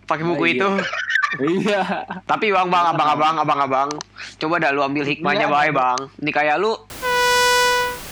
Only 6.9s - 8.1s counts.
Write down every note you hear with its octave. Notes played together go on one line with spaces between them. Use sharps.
B4